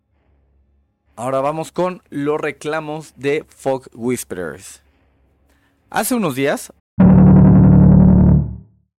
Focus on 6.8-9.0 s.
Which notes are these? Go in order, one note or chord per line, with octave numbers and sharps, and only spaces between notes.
D2 A2 F#3 G3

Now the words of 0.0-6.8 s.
Ahora vamos con los reclamos de Fog Whisperers. Hace unos días,